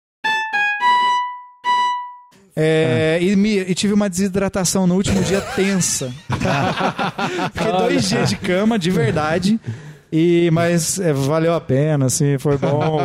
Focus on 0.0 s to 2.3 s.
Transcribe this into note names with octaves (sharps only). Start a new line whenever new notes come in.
A5
G#5
B5
B5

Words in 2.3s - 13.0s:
É, e, me- e tive uma desidratação no último dia tensa. Fiquei dois dias de cama, de verdade. E, mas é, valeu a pena, assim, foi bom.